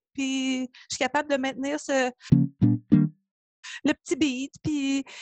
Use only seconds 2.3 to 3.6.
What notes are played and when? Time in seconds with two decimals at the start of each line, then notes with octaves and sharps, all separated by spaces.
2.32 C#3 F3 A#3 C#4
2.61 A#2 G3 B3 D4
2.92 D#3 G3 A#3 D4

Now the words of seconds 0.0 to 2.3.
Puis je suis capable de maintenir ce,